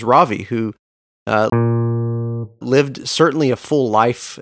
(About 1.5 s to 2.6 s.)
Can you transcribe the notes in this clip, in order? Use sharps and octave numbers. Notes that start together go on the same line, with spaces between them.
A#2